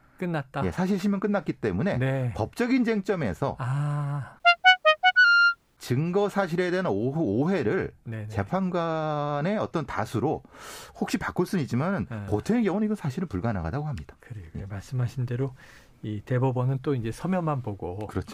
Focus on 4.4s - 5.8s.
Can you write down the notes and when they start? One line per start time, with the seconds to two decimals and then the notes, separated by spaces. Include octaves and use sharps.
4.45 F5
4.64 F#5
4.85 D#5
5.03 F#5
5.16 F#6
5.24 F6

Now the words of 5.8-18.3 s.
증거 사실에 대한 오해를 네네. 재판관의 어떤 다수로 혹시 바꿀 수는 있지만 네. 보통의 경우는 이건 사실은 불가능하다고 합니다. 그래요. 예. 말씀하신 대로 이 대법원은 또 이제 서면만 보고 그렇죠.